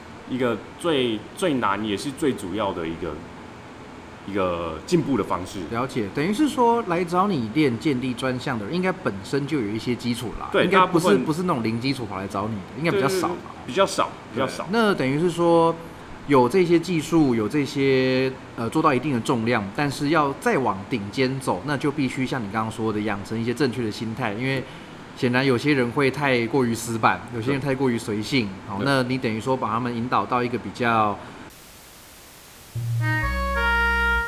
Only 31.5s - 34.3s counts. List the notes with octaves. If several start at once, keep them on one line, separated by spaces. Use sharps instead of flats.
A#2
D#4
B1 C#5
A#4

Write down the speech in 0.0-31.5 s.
一个最最难也是最主要的一个一个进步的方式。了解，等于是说来找你练健力专项的人，应该本身就有一些基础啦，对应该不是不是那种零基础跑来找你的，应该比较少吧？比较少，比较少。那等于是说，有这些技术，有这些呃做到一定的重量，但是要再往顶尖走，那就必须像你刚刚说的，养成一些正确的心态，因为。显然有些人会太过于死板，有些人太过于随性。好，那你等于说把他们引导到一个比较